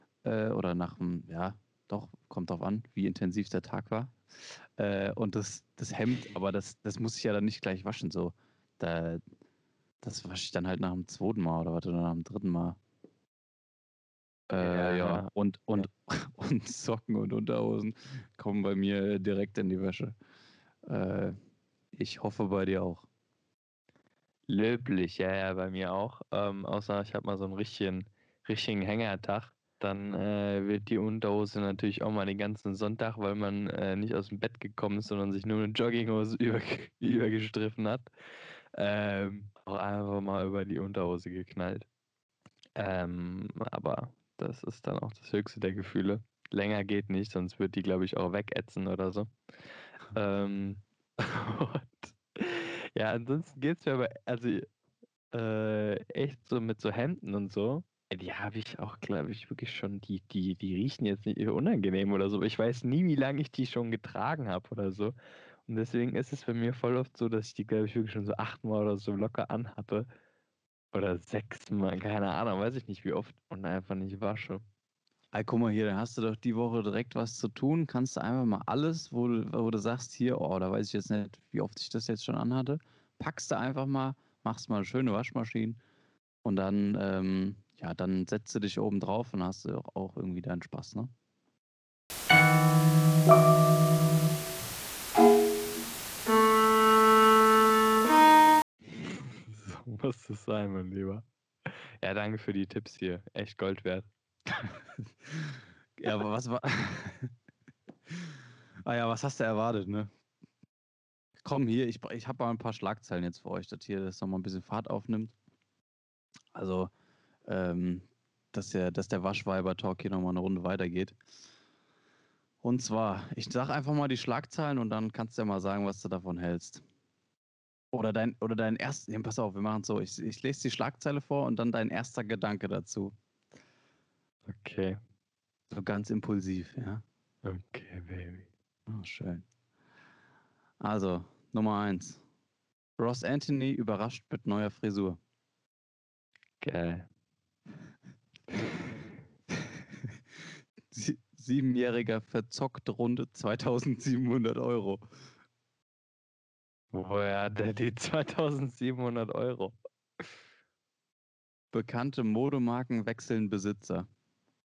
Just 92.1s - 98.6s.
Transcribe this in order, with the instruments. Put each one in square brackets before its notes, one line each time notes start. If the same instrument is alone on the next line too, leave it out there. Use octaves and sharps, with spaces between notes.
[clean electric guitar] D#3 E3 F#5
[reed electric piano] F#4 E5 D6
[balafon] A#3 E4 G#4 F5 F#5 G#5
[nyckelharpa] A3
D#4